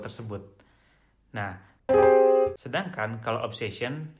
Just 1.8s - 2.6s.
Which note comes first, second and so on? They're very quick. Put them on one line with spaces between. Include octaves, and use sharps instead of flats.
C4 G#4 G4 C5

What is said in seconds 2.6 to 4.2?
sedangkan kalau obsession